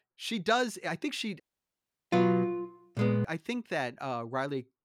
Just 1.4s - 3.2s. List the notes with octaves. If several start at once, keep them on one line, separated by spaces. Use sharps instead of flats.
B2 F#3 B3 F4
A#2 G#3 B3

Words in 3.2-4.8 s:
I think that uh, Riley